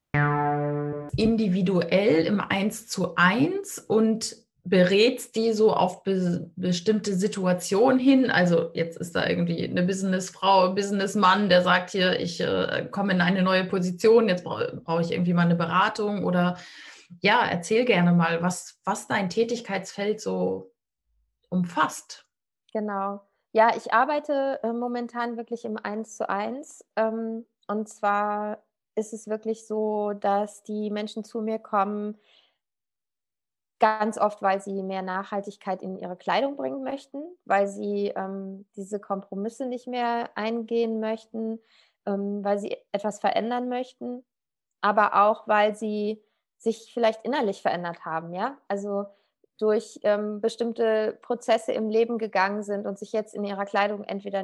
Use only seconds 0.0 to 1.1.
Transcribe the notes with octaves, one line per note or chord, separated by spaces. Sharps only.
D3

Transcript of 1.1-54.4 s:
individuell im Eins zu eins und berätst die so auf be bestimmte Situationen hin? Also jetzt ist da irgendwie eine Businessfrau, Businessmann, der sagt hier, ich äh, komme in eine neue Position, jetzt brauche brauch ich irgendwie mal eine Beratung oder ja, erzähl gerne mal, was, was dein Tätigkeitsfeld so umfasst. Genau. Ja, ich arbeite äh, momentan wirklich im Eins zu eins. Ähm, und zwar ist es wirklich so, dass die Menschen zu mir kommen, ganz oft, weil sie mehr Nachhaltigkeit in ihre Kleidung bringen möchten, weil sie ähm, diese Kompromisse nicht mehr eingehen möchten, ähm, weil sie etwas verändern möchten, aber auch, weil sie sich vielleicht innerlich verändert haben, ja. Also durch ähm, bestimmte Prozesse im Leben gegangen sind und sich jetzt in ihrer Kleidung entweder